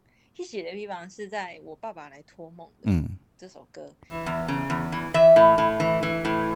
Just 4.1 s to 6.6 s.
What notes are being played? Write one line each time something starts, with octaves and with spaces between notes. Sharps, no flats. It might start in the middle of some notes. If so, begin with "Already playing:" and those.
Already playing: E3
E2
C#3
E2
E3
E3 E5
A2
A2
E3
E3
A2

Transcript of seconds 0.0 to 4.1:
？，h i s A V 吧是在我爸爸来托梦的。嗯这首歌，